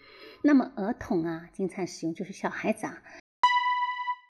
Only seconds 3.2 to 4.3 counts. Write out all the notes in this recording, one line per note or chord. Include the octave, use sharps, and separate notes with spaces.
B5